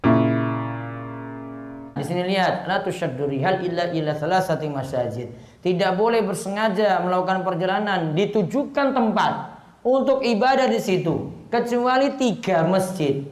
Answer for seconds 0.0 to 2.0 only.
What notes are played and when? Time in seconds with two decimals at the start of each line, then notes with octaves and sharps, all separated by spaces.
0.04 A#2 C#3 E4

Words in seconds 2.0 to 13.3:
Di sini lihat, la tusyaddu rihal illa ila salasati masajid tidak boleh bersengaja melakukan perjalanan ditujukan tempat untuk ibadah di situ kecuali tiga masjid.